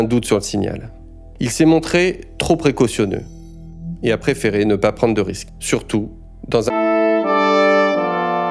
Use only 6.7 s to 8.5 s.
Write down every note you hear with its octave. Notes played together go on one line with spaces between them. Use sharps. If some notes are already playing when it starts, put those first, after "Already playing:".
Already playing: A3 E4 A4 E5
G3 D4 A4 D5
F3 B3 F4 A4 D5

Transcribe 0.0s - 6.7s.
doute sur le signal. Il s'est montré trop précautionneux et a préféré ne pas prendre de risques, surtout dans